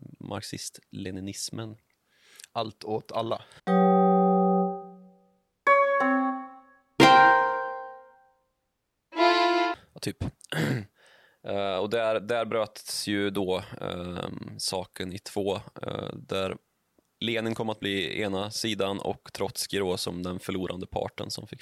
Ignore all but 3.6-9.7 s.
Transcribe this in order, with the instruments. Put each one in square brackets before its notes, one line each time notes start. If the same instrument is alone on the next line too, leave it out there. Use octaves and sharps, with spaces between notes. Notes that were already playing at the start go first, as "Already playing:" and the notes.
[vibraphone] F#3 G4 B4 C#5 G5 D#6
[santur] C#5
C4
[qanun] A#4 C5 G5
[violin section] E4 F4 A4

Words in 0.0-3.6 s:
marxist-leninismen. Allt åt alla?